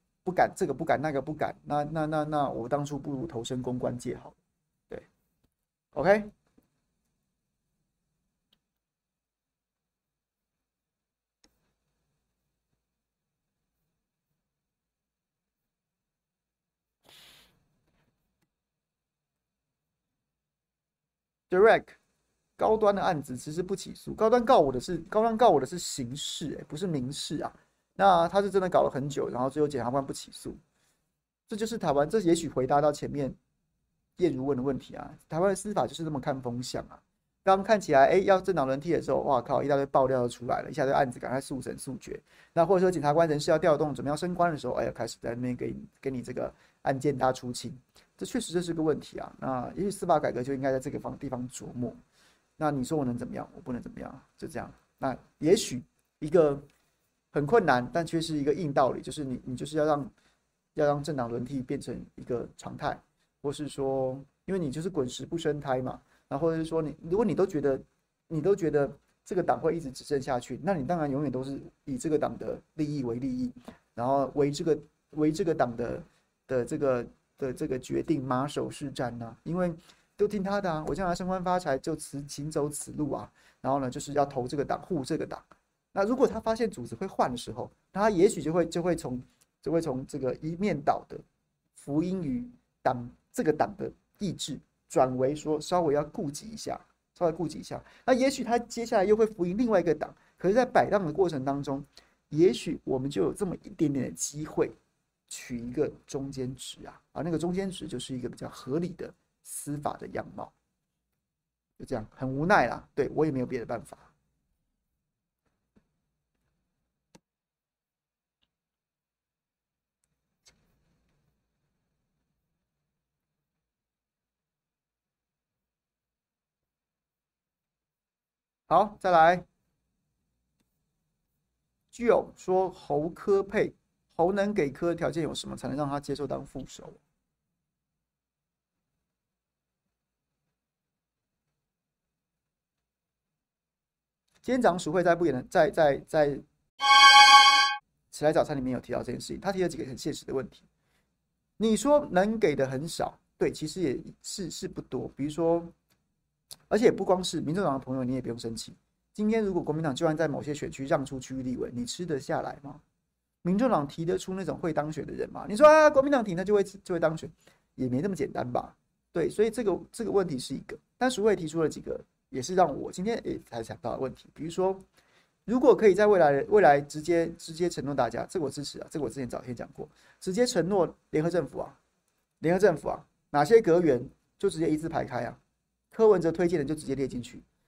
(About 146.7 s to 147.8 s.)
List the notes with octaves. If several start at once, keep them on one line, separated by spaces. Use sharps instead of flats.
G#5 C#6 G6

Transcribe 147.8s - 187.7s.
起来早餐里面有提到这件事情，他提了几个很现实的问题。你说能给的很少，对，其实也是是不多。比如说，而且不光是民众党的朋友，你也不用生气。今天如果国民党就算在某些选区让出区域立委，你吃得下来吗？民众党提得出那种会当选的人吗？你说啊，国民党提他就会就会当选，也没那么简单吧？对，所以这个这个问题是一个。但淑慧提出了几个，也是让我今天也才想到的问题。比如说，如果可以在未来未来直接直接承诺大家，这个我支持啊，这个我之前早先讲过，直接承诺联合政府啊，联合政府啊，哪些阁员就直接一字排开啊，柯文哲推荐的就直接列进去。